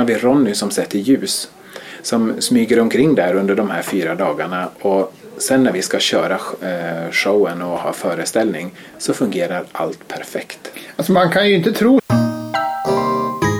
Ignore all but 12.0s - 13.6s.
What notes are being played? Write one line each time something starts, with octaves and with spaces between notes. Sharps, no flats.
A#2 A#3 D#4
E5 G5 A#5 E6
D#2 C3 G3
C6
D#2 G#2 E4 G#4 A#6